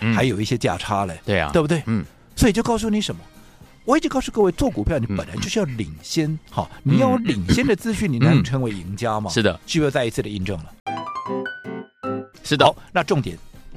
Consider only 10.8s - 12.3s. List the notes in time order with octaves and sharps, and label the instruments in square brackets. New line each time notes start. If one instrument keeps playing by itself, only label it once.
[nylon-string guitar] A2 E3 B3 E4 [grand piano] G5
[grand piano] B5
D6
C6
[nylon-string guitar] B2 G3 C4 [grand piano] B5
[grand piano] F#6
[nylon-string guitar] C3 F#3 A3
[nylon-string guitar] A2 G3 C4 [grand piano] E6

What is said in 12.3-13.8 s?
是的。好，那重点，